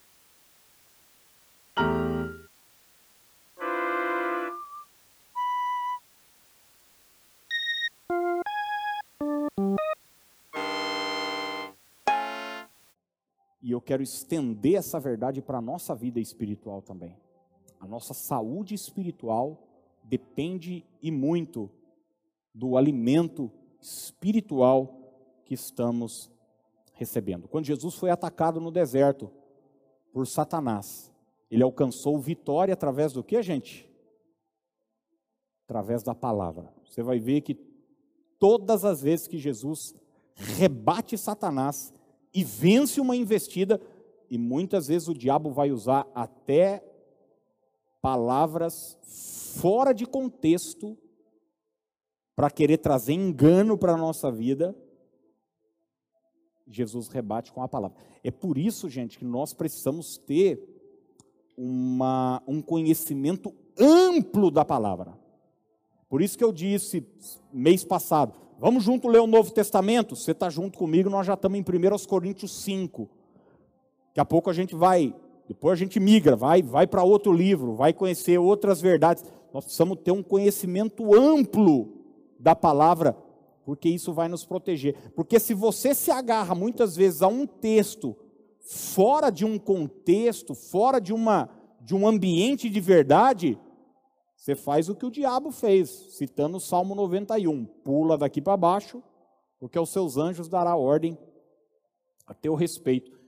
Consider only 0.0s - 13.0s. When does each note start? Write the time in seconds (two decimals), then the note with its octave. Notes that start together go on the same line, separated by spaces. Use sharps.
1.77 E2 A3 G4 A#5 F6 F#7
3.60 D4 E4 F4 B4 C5 D6
5.36 B5
7.51 A#6
8.10 F4
8.46 G#5
9.21 D4
9.58 G3
9.78 D#5
10.54 G2 D#3 C6
12.07 A3 C#4 F4 G#5